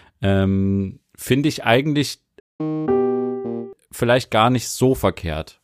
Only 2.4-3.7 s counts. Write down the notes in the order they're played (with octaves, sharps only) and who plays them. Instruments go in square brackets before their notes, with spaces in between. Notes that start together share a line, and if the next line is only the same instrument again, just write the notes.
[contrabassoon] D#3
[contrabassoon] B2 [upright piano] G4
[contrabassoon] A#2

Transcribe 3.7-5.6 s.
vielleicht gar nicht so verkehrt.